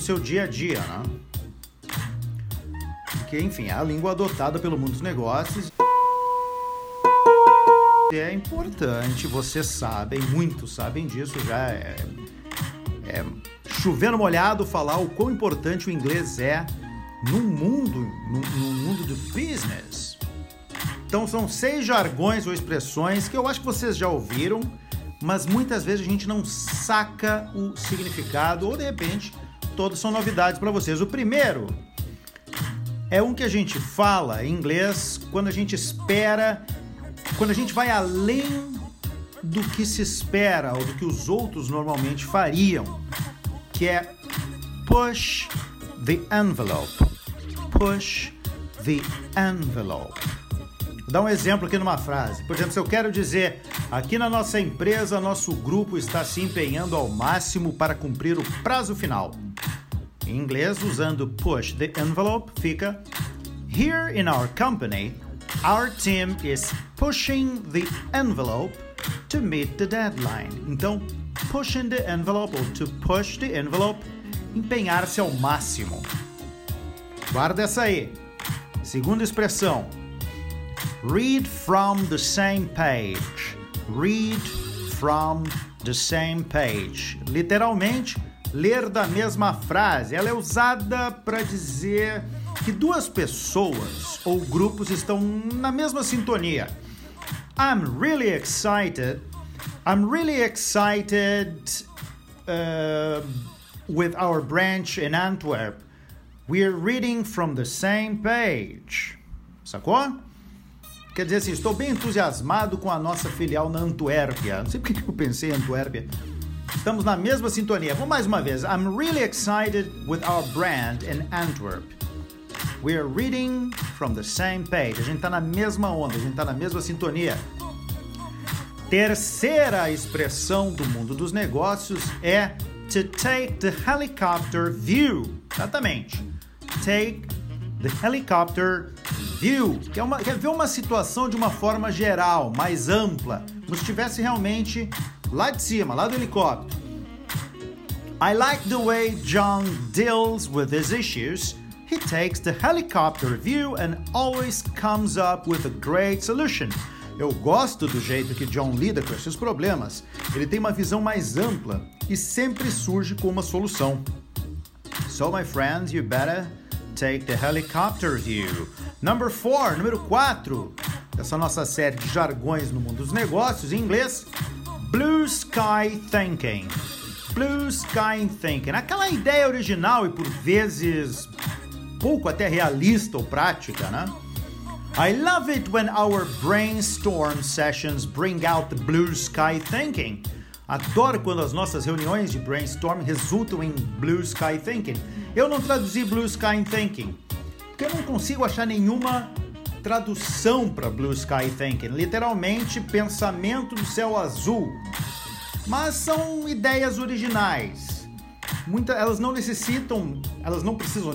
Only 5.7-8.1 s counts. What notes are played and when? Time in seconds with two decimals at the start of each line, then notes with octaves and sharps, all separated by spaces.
5.80 B4
7.04 B4
7.26 A#4
7.47 B4
7.67 A#4